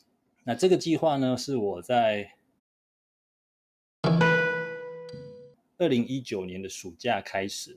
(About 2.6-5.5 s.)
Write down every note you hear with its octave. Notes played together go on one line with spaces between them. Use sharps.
D#3 E3
B4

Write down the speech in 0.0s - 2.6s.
那这个计划呢，是我在